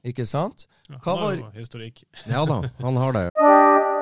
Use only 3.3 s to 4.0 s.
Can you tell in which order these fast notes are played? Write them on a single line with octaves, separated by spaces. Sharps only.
D#5 D4 D5 G4